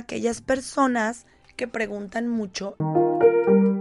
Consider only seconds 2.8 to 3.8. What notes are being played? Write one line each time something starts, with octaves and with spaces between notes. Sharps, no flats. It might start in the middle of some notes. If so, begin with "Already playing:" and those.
Already playing: D#3
F4
A#4
G3